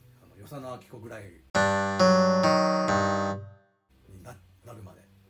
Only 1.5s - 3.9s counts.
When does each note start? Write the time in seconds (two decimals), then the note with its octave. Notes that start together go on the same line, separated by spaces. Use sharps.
1.55 G2 D4
2.00 F#3
2.44 D#3
2.88 G2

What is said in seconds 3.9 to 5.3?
にななるまで。